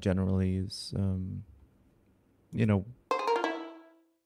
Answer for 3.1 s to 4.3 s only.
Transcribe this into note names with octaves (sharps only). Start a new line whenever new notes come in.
C5
G#4
A#4
F4
E4